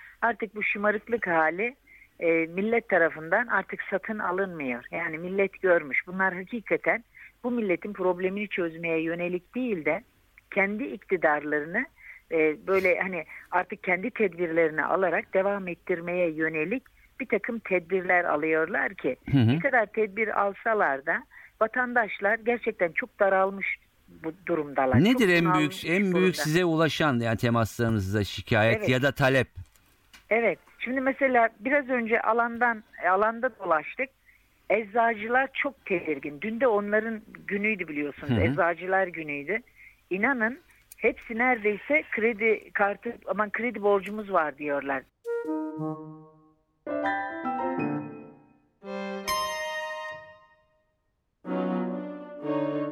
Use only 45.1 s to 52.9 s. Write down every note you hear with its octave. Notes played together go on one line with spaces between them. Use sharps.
A#4
D#4
D#3
D4 C5 E5
G5 B5 G6 A6 B6
E4
B3 G5 E6
C4 F4 C5 A#5
A#2 D3 A3 D#7
G3 C5
D#5 A#5 C6
F#3 B3 C#4 D#4 F4
D4
D3 D#4 C#5